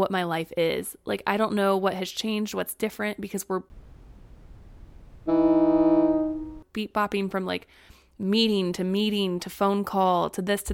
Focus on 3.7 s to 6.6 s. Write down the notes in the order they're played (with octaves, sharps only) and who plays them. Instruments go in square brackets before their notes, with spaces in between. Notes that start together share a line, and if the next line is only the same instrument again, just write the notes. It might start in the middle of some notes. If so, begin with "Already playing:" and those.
[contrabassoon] E3 [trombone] D#4